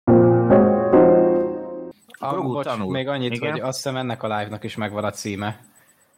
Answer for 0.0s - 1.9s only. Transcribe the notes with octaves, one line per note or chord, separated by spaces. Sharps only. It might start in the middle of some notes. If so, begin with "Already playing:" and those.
A#2 F3 C4
G#3 C4 F#4 C#5
F3 C4 D#4 F#4 C5